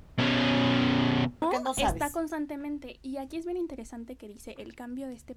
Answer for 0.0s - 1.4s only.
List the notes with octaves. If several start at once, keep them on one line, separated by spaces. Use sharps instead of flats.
B2 C#4